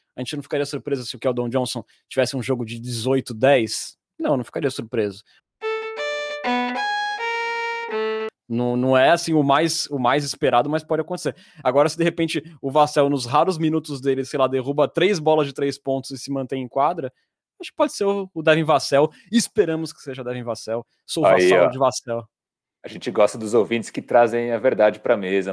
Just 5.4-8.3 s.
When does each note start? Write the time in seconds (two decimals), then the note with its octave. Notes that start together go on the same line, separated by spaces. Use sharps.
5.62 A4
5.97 D5
6.44 B3
6.76 G#5
7.20 A#4
7.90 A3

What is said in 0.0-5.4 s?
A gente não ficaria surpreso se o Keldon Johnson tivesse um jogo de 18, 10. Não, não ficaria surpreso.